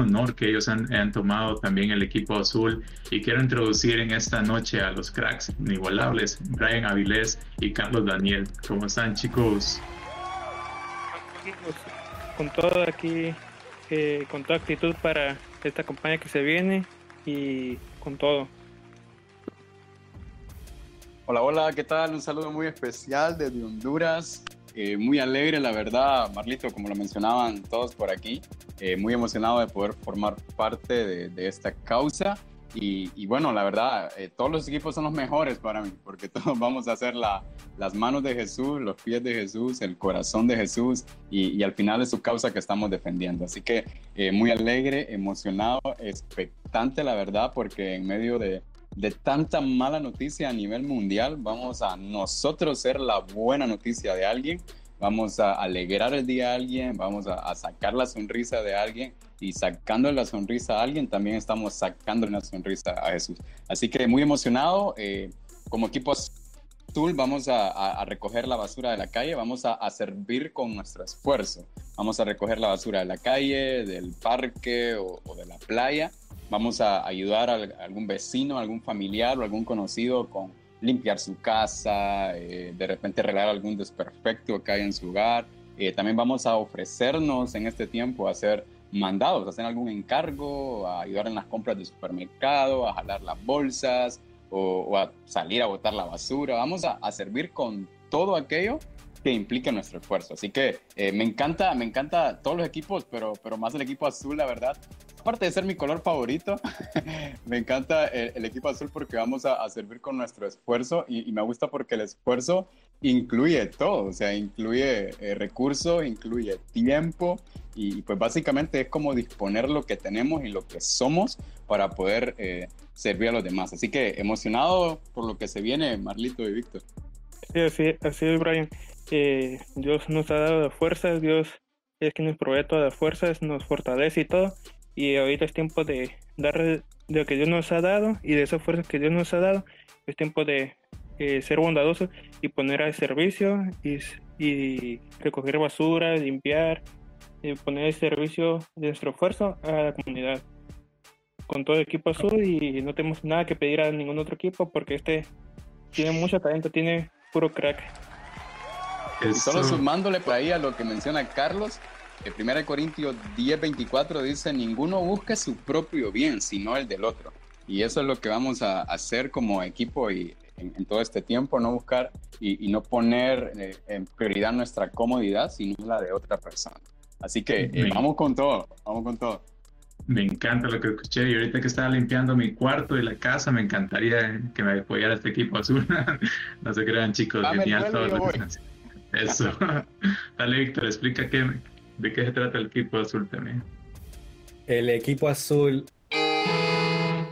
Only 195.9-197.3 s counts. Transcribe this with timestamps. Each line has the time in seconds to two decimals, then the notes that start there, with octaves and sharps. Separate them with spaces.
196.13 D#3 G#4 G5
196.46 E3 F3 A4 B4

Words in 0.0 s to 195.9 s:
honor que ellos han, han tomado también el equipo azul. Y quiero introducir en esta noche a los cracks inigualables, Brian Avilés y Carlos Daniel. ¿Cómo están, chicos? Con todo aquí, eh, con toda actitud para esta campaña que se viene y con todo. Hola, hola, ¿qué tal? Un saludo muy especial desde Honduras. Eh, muy alegre, la verdad, Marlito, como lo mencionaban todos por aquí. Eh, muy emocionado de poder formar parte de, esta causa. Y, bueno, la verdad, eh, todos los equipos son los mejores para mí, porque todos vamos a hacer la, las manos de Jesús, los pies de Jesús, el corazón de Jesús y, al final es su causa que estamos defendiendo. Así que muy alegre, emocionado, expectante, la verdad, porque en medio de, de tanta mala noticia a nivel mundial, vamos a nosotros ser la buena noticia de alguien, vamos a alegrar el día a alguien, vamos a, sacar la sonrisa de alguien y sacando la sonrisa a alguien, también estamos sacando una sonrisa a Jesús. Así que muy emocionado, eh, como equipo azul vamos a, recoger la basura de la calle, vamos a, servir con nuestro esfuerzo, vamos a recoger la basura de la calle, del parque o de la playa vamos a ayudar a algún vecino, a algún familiar o algún conocido con limpiar su casa, eh, de repente arreglar algún desperfecto que hay en su hogar. Eh, también vamos a ofrecernos en este tiempo a hacer mandados, a hacer algún encargo, a ayudar en las compras de supermercado, a jalar las bolsas o, a salir a botar la basura. Vamos a servir con todo aquello que implique nuestro esfuerzo. Así que eh, me encanta, me encanta todos los equipos, pero, pero más el equipo azul, la verdad. Aparte de ser mi color favorito, me encanta el, el, equipo azul porque vamos a, a servir con nuestro esfuerzo y, y, me gusta porque el esfuerzo incluye todo, o sea, incluye eh, recursos, incluye tiempo y pues básicamente es como disponer lo que tenemos y lo que somos para poder eh, servir a los demás. Así que emocionado por lo que se viene, Marlito y Víctor. Sí, así, así es, Brian. Eh, Dios nos ha dado fuerzas, Dios es quien nos provee todas las fuerzas, nos fortalece y todo. Y ahorita es tiempo de dar de lo que Dios nos ha dado y de esas fuerzas que Dios nos ha dado. Es tiempo de eh, ser bondadosos y poner al servicio y, recoger basura, limpiar, y poner al servicio de nuestro esfuerzo a la comunidad. Con todo el equipo azul y no tenemos nada que pedir a ningún otro equipo porque este tiene mucho talento, tiene puro crack. Y solo sumándole por ahí a lo que menciona Carlos, el 1 Corintios 10:24 dice, ninguno busca su propio bien, sino el del otro. Y eso es lo que vamos a hacer como equipo y en, en todo este tiempo, no buscar y, y no poner eh, en prioridad nuestra comodidad, sino la de otra persona. Así que eh, vamos con todo, vamos con todo. Me encanta lo que escuché y ahorita que estaba limpiando mi cuarto y la casa, me encantaría que me apoyara este equipo azul. no se crean chicos, Dame genial todo lo que voy. Eso. Dale, Víctor, explica qué, de qué se trata el equipo azul también. El equipo azul,